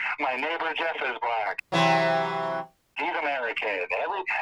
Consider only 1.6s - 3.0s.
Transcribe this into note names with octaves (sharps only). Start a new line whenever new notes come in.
C3 E3 F#3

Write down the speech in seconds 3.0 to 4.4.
He's American. Every,